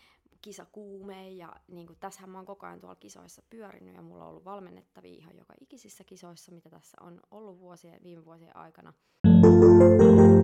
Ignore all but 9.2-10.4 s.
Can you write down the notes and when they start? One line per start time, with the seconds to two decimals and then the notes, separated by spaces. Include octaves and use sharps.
9.24 G2 F3 A3
9.43 F4 A4
9.62 F4 A4
9.80 A4 C5
9.99 G2 F3 A3 G4 A#4
10.18 G4 A#4